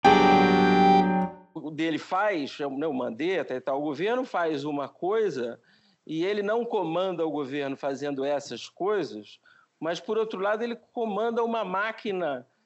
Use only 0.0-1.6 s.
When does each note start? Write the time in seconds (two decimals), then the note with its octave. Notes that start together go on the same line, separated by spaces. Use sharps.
0.05 G1 F#3 D4 G4 G#4 G5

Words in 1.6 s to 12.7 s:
dele faz, é o Mandetta e tal, o governo faz uma coisa e ele não comanda o governo fazendo essas coisas, mas, por outro lado, ele comanda uma máquina